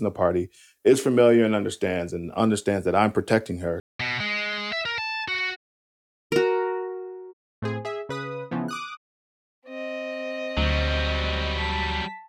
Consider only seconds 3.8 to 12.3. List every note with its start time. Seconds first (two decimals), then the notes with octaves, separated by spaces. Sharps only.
4.00 B2
4.20 G#3
4.72 E5
4.85 A#4
4.98 A5
5.28 F#4
6.32 F#4 A#4
7.62 A2 C4 G#4
7.85 G#4 E5
8.09 C#3 B4 D#6
8.51 C#3 E3 F3 B3
8.68 D6 D#6 F#6
9.66 C4 D#5
10.57 D2 F#3 G3
11.59 A5 B6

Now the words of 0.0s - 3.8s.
in the party is familiar and understands and understands that I'm protecting her.